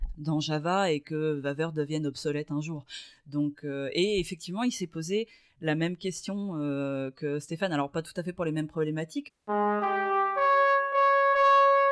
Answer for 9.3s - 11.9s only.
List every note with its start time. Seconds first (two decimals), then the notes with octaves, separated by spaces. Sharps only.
9.48 G#3
9.82 G4
10.37 C#5
10.93 C#5
11.35 C#5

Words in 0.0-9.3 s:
dans Java et que Vaver devienne obsolète un jour. Donc euh, et effectivement, il s'est posé la même question euh, que Stéphane, alors pas tout à fait pour les mêmes problématiques,